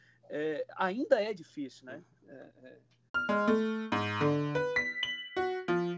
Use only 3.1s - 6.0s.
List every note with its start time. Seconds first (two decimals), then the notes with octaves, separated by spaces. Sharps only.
3.14 F6
3.29 G#3
3.48 A3
3.92 G#2
4.21 D3
4.55 B4
4.76 B6
5.03 F#7
5.37 F#4
5.68 F3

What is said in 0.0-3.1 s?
é, ainda é difícil, né? É,